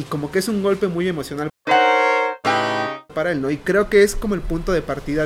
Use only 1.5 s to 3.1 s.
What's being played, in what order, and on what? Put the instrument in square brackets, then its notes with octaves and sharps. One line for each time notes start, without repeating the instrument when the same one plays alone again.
[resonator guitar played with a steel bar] D#4 F#5 [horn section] A#4 C5 C#5
[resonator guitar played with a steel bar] A2 B4 G5 [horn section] C#3 D#4 G4